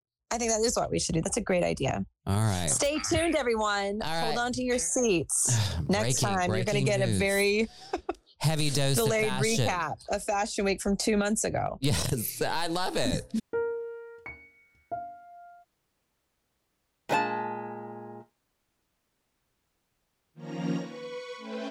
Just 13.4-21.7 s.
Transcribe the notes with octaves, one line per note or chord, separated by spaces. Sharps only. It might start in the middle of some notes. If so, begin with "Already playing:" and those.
A#4
C#7
F5
A#2 G#3 D4 A5
D#3 F3 A#3 C#4 A#5 A#6
B4 C#6
A3 C#4 B4 C5 E5 G5